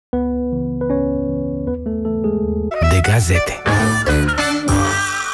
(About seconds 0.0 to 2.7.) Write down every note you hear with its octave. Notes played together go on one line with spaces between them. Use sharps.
C#2 B3 B4
C#3 E3
B4
C#2 C#4 C#5
C#3 E3
D#2 B3 B4
A3 A4
C#3 E3 A3 A4
G#3 G#4
D#2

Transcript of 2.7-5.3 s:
de gazete.